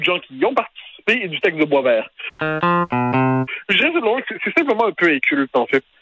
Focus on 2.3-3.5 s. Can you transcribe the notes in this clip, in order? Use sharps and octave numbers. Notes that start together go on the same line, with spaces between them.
D#3
F3
B2
C3